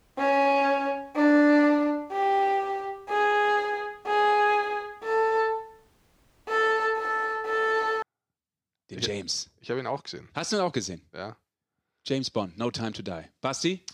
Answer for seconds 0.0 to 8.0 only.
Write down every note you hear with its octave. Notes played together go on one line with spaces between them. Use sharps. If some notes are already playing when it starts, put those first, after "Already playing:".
C#4
D4
G4
G#4
G#4
A4
A4
A4
A4